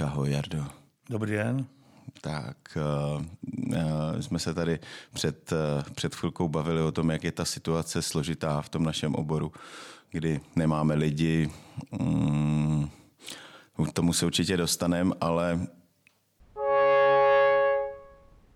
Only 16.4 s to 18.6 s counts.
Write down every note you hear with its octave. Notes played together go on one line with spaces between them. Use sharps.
G#4 C#5